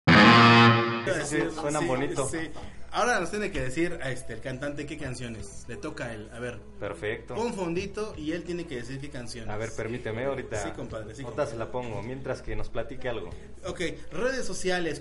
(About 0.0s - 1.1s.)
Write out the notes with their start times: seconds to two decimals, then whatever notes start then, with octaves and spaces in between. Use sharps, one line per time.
0.08 E2
0.16 G#2
0.23 A#2